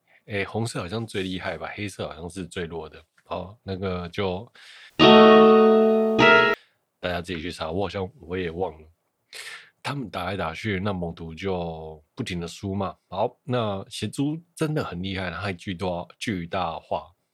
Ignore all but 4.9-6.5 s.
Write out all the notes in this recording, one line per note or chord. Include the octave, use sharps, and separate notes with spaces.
A3 F#4 D#5 A#5
G#4 A#4 E5